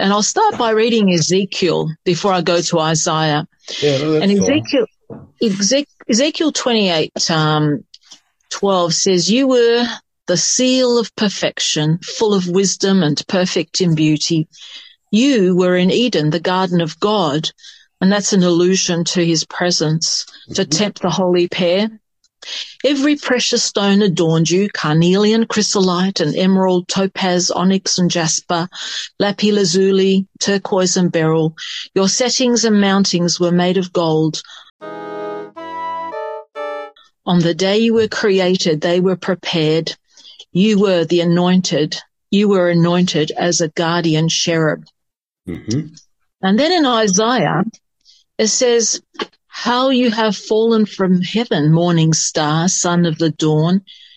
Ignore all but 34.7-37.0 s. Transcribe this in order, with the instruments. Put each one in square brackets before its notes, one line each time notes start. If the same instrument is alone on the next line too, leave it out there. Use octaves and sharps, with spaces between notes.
[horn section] C3 E3 G#3 D#4 G#4
F#2 E4 B5
A4 D5 D#5
D4 G#4 A4 D5